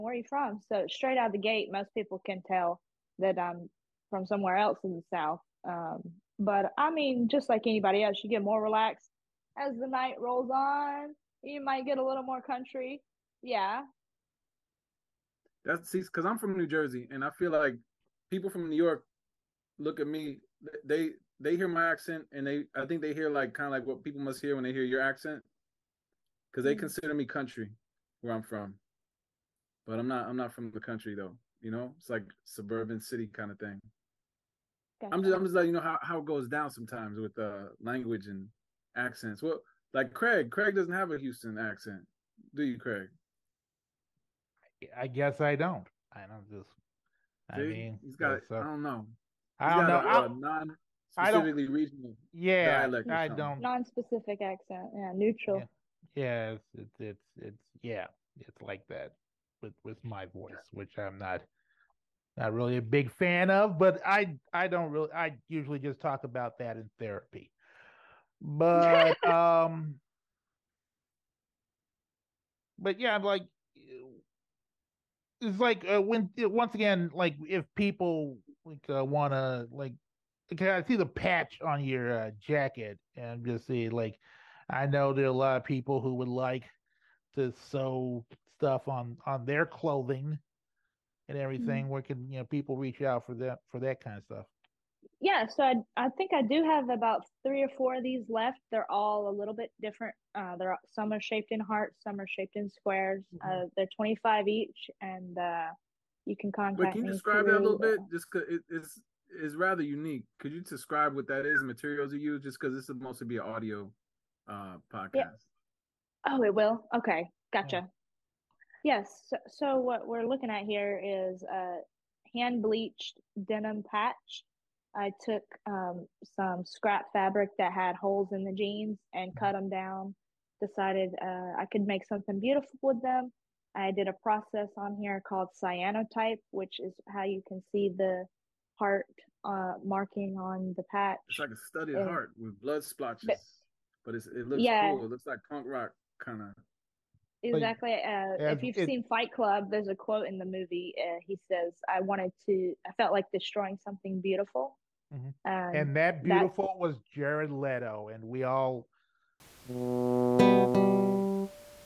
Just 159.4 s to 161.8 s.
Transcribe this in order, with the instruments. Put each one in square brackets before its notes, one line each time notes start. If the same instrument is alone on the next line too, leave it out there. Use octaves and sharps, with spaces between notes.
[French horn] B2
[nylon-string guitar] G3 B3
G3